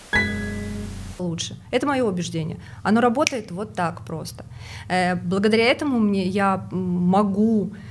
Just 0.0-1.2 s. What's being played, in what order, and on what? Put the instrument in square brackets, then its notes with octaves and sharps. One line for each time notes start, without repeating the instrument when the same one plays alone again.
[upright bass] E1 F#2 [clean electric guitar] G#3 [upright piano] G#6 B6